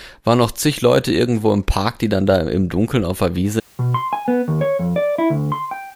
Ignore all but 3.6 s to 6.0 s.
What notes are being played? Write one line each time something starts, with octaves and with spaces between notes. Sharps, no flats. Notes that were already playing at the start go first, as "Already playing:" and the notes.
B2
C6
G#5
B3
D#2
C#5
F2
D5
E4
D2
C6
G5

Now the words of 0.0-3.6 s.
War noch zig Leute irgendwo im Park, die dann da im Dunkeln auf der Wiese